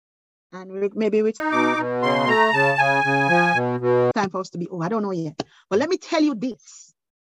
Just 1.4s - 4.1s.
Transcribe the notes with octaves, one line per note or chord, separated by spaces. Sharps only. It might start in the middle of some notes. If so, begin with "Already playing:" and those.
Already playing: D#4
B2 D6
B2
C#3 C6
A3 A#5
C#3 A5
C#3 G#5
C#3
F3
B2
B2